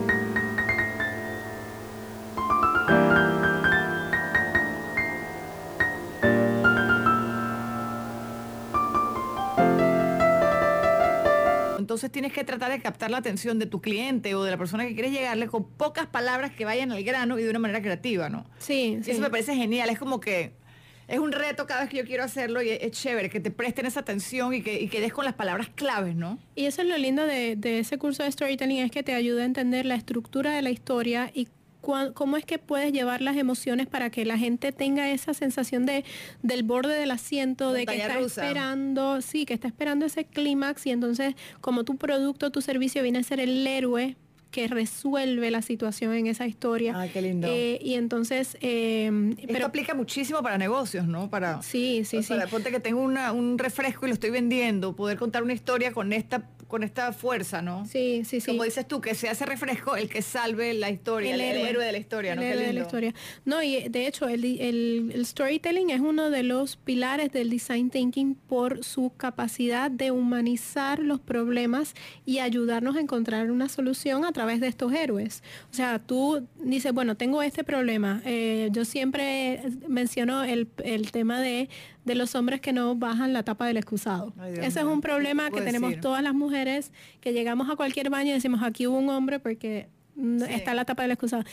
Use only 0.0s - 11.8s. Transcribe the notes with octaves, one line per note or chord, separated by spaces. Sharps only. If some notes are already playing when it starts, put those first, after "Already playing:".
Already playing: A2 G3 A#3
A#6
A#6
A#6
C7
A#6
A6
C6
D6
E6
F6
E3 G3 A#3 D4 G6
F6
G6
G6
G6
A6
A#6
A#6
A#6
C7
A#6
A#2 G3 D4 A6
F6
G6
F6
E6
D6
D6
C6
G5
C3 F3 A3 F5
E5
E5
E5
D5
E5
D5
E5
F5
E5
D5
F5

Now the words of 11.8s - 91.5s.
Entonces tienes que tratar de captar la atención de tu cliente o de la persona que quieres llegarle con pocas palabras que vayan al grano y de una manera creativa, ¿no? Sí, Eso me parece genial. Es como que es un reto cada vez que yo quiero hacerlo y es, chévere que te presten esa atención y que, y des con las palabras claves, ¿no? Y eso es lo lindo de, de, ese curso de storytelling, es que te ayuda a entender la estructura de la historia y cómo es que puedes llevar las emociones para que la gente tenga esa sensación de del borde del asiento, de que está esperando, sí, que está esperando ese clímax y entonces como tu producto, tu servicio viene a ser el héroe que resuelve la situación en esa historia. Ay, qué lindo. Eh, y entonces... Eh, Esto aplica muchísimo para negocios, ¿no? Para, sí, sí, sí. Ponte que tengo un refresco y lo estoy vendiendo, poder contar una historia con esta con esta fuerza, ¿no? Sí, sí, sí. Como dices tú, que se hace refresco el que salve la historia, el, héroe, de la historia, ¿no? El héroe de la historia. No, y de hecho, el, el, storytelling es uno de los pilares del design thinking por su capacidad de humanizar los problemas y ayudarnos a encontrar una solución a través de estos héroes. O sea, tú dices, bueno, tengo este problema. Eh, yo siempre menciono el, el tema de de los hombres que no bajan la tapa del excusado. Ese es un problema que tenemos todas las mujeres que llegamos a cualquier baño y decimos aquí hubo un hombre porque está la tapa del excusado.